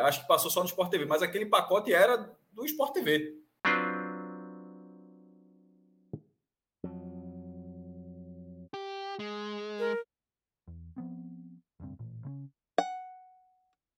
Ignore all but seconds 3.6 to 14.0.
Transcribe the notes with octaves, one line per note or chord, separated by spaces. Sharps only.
F#3 C4 D4 F4 B4 C5
F2 F#3
G4
G#3
A#4
E2
F3 B3 C4
F1 D2 G2 C4
A1 A#2
C#3 C4 C#4
F#5